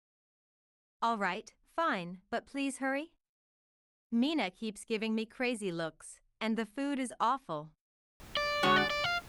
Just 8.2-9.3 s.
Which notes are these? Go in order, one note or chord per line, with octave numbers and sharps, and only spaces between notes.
D5
D3 G#3 D4 F#4 C#5
D5
D5
F5